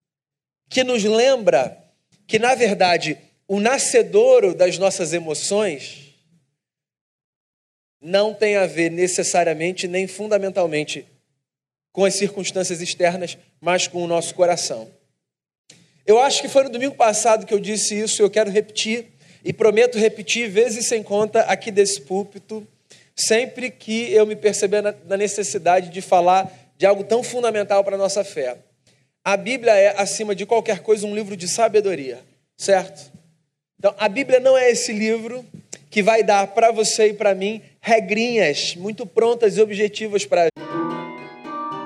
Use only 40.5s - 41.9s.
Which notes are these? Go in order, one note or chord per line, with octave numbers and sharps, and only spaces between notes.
D#4 A#4 B4 D5
E3 F3 G#3 B3
F#4 D#5 F5 B5
G#4 G#5
D4 D#4 D5
G3 D5 A5